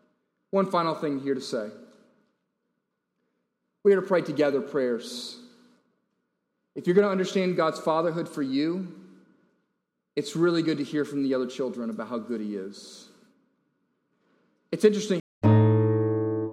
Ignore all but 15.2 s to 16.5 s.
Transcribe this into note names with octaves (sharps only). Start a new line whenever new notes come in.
A2 D#4